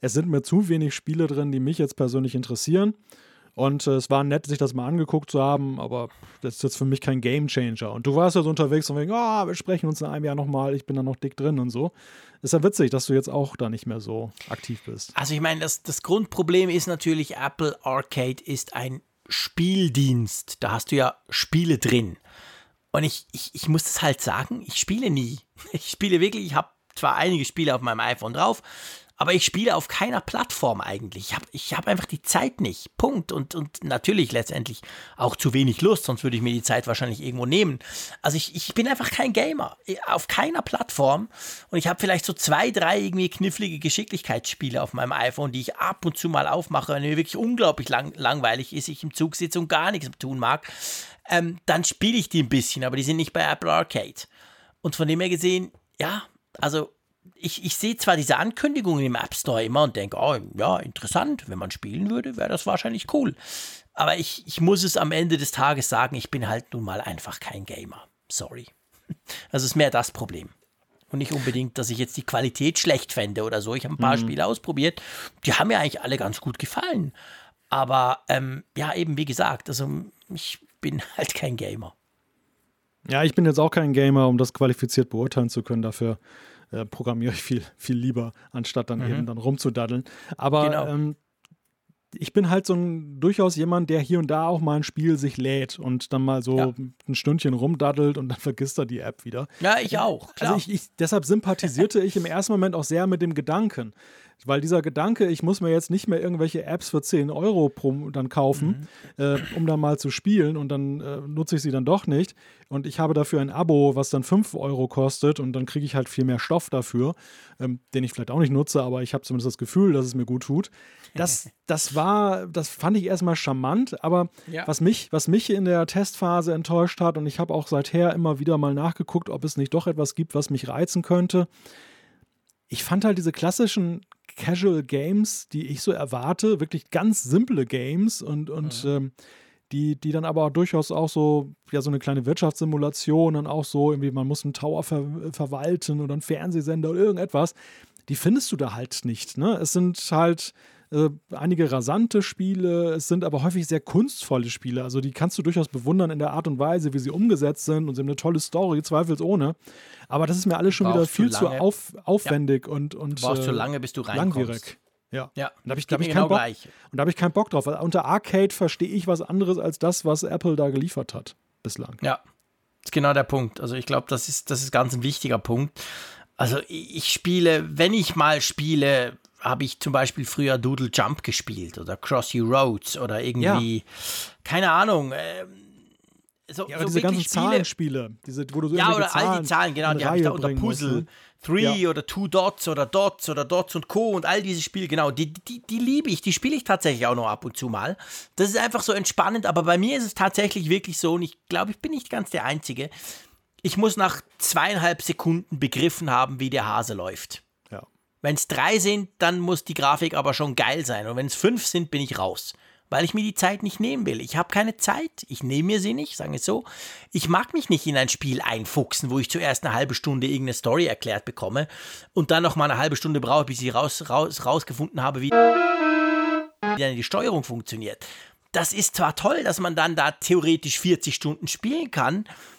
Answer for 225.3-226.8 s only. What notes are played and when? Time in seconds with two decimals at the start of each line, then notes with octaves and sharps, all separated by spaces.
225.31 A#3 E4
225.55 F4
225.79 D#4
226.63 G#3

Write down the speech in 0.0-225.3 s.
es sind mir zu wenig Spiele drin, die mich jetzt persönlich interessieren. Und äh, es war nett, sich das mal angeguckt zu haben, aber das ist jetzt für mich kein Game Changer. Und du warst ja so unterwegs und wegen, oh, wir sprechen uns in einem Jahr nochmal, ich bin da noch dick drin und so. Ist ja witzig, dass du jetzt auch da nicht mehr so aktiv bist. Also ich meine, das, das Grundproblem ist natürlich, Apple Arcade ist ein Spieldienst. Da hast du ja Spiele drin. Und ich, ich, ich muss das halt sagen, ich spiele nie. Ich spiele wirklich, ich habe zwar einige Spiele auf meinem iPhone drauf, aber ich spiele auf keiner Plattform eigentlich. Ich habe ich hab einfach die Zeit nicht. Punkt. Und, und natürlich letztendlich auch zu wenig Lust, sonst würde ich mir die Zeit wahrscheinlich irgendwo nehmen. Also ich, ich bin einfach kein Gamer. Auf keiner Plattform. Und ich habe vielleicht so zwei, drei irgendwie knifflige Geschicklichkeitsspiele auf meinem iPhone, die ich ab und zu mal aufmache, wenn mir wirklich unglaublich lang, langweilig ist, ich im Zug sitze und gar nichts tun mag. Ähm, dann spiele ich die ein bisschen, aber die sind nicht bei Apple Arcade. Und von dem her gesehen, ja, also ich, ich sehe zwar diese Ankündigungen im App Store immer und denke, oh ja, interessant, wenn man spielen würde, wäre das wahrscheinlich cool. Aber ich, ich muss es am Ende des Tages sagen, ich bin halt nun mal einfach kein Gamer. Sorry. Also ist mehr das Problem. Und nicht unbedingt, dass ich jetzt die Qualität schlecht fände oder so. Ich habe ein paar mhm. Spiele ausprobiert, die haben mir eigentlich alle ganz gut gefallen. Aber ähm, ja, eben wie gesagt, also ich bin halt kein Gamer. Ja, ich bin jetzt auch kein Gamer, um das qualifiziert beurteilen zu können. Dafür äh, programmiere ich viel, viel lieber, anstatt dann mhm. eben dann rumzudaddeln. Aber genau. ähm, ich bin halt so ein durchaus jemand, der hier und da auch mal ein Spiel sich lädt und dann mal so ja. ein Stündchen rumdaddelt und dann vergisst er die App wieder. Ja, ich auch. Also klar. Also ich, ich, deshalb sympathisierte ich im ersten Moment auch sehr mit dem Gedanken. Weil dieser Gedanke, ich muss mir jetzt nicht mehr irgendwelche Apps für 10 Euro pro, dann kaufen, mhm. äh, um dann mal zu spielen und dann äh, nutze ich sie dann doch nicht. Und ich habe dafür ein Abo, was dann 5 Euro kostet und dann kriege ich halt viel mehr Stoff dafür, ähm, den ich vielleicht auch nicht nutze, aber ich habe zumindest das Gefühl, dass es mir gut tut. Das, das war, das fand ich erstmal charmant, aber ja. was, mich, was mich in der Testphase enttäuscht hat, und ich habe auch seither immer wieder mal nachgeguckt, ob es nicht doch etwas gibt, was mich reizen könnte. Ich fand halt diese klassischen Casual Games, die ich so erwarte, wirklich ganz simple Games und, und mhm. ähm, die, die dann aber auch durchaus auch so, ja, so eine kleine Wirtschaftssimulation und auch so, irgendwie, man muss einen Tower ver verwalten oder einen Fernsehsender oder irgendetwas, die findest du da halt nicht. Ne? Es sind halt äh, einige rasante Spiele, es sind aber häufig sehr kunstvolle Spiele. Also die kannst du durchaus bewundern in der Art und Weise, wie sie umgesetzt sind und sie haben eine tolle Story, zweifelsohne. Aber das ist mir alles schon wieder viel zu, zu auf, aufwendig ja. und, und du brauchst äh, lange, bis du reinkommst. Langwierig. Ja. ja. Und da habe ich, hab ich, genau Bock, und da hab ich keinen Bock drauf. Weil unter Arcade verstehe ich was anderes als das, was Apple da geliefert hat bislang. Ja, das ist genau der Punkt. Also ich glaube, das ist, das ist ganz ein wichtiger Punkt. Also ich spiele, wenn ich mal spiele, habe ich zum Beispiel früher Doodle Jump gespielt oder Crossy Roads oder irgendwie, ja. keine Ahnung. Äh, so, ja, so diese ganzen Spiele, Zahlenspiele, diese, wo du so Ja, oder Zahlen all die Zahlen, genau, die habe ich da unter Puzzle. Three ja. oder Two Dots oder Dots oder Dots und Co. und all diese Spiele, genau, die, die, die liebe ich, die spiele ich tatsächlich auch noch ab und zu mal. Das ist einfach so entspannend, aber bei mir ist es tatsächlich wirklich so, und ich glaube, ich bin nicht ganz der Einzige. Ich muss nach zweieinhalb Sekunden begriffen haben, wie der Hase läuft. Wenn es drei sind, dann muss die Grafik aber schon geil sein. Und wenn es fünf sind, bin ich raus. Weil ich mir die Zeit nicht nehmen will. Ich habe keine Zeit. Ich nehme mir sie nicht, sagen wir es so. Ich mag mich nicht in ein Spiel einfuchsen, wo ich zuerst eine halbe Stunde irgendeine Story erklärt bekomme und dann noch mal eine halbe Stunde brauche, bis ich raus, raus, rausgefunden habe, wie